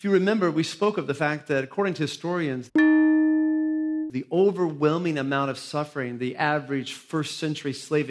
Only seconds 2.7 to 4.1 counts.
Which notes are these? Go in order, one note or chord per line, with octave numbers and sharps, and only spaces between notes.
D#4 A6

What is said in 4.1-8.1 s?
the overwhelming amount of suffering the average first century slave